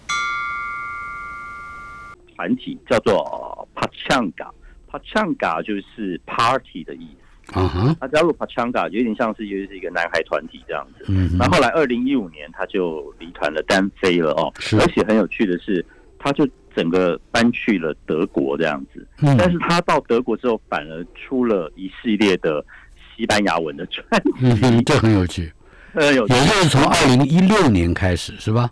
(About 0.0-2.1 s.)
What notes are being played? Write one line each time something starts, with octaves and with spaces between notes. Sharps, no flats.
D6 F6 C7 C#7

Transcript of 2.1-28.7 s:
团体，叫做 Pachanga。Pachanga 就是 party 的意 思，啊哈，他加入 Pachanga 有点像是就是一个男孩团体这样子，嗯，然后后来二零一五年他就离团了，单飞了哦，是，而且很有趣的是，他就整个搬去了德国这样子，嗯，但是他到德国之后反而出了一系列的西班牙文的专辑，这很有趣。呃，有，也就是从二零一六年开始，是吧？